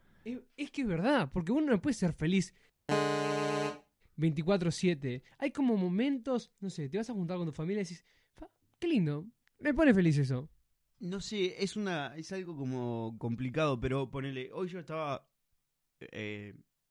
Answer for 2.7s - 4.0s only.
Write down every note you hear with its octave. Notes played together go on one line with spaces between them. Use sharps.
D3 G#3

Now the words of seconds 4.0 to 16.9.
24/7. Hay como momentos, no sé, te vas a juntar con tu familia y decís, "Fa, qué lindo, me pone feliz eso. No sé, es una es algo como complicado, pero ponele, hoy yo estaba eh,